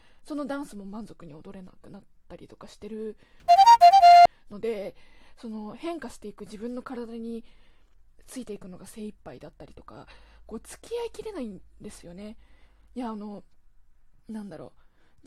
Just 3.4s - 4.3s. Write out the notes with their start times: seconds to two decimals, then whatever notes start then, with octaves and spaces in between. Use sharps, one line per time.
3.49 F5
3.57 G5
3.65 A#5
3.81 F5
3.92 G5
4.01 F5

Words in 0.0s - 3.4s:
そのダンスも満足に踊れなくなったりとかしてる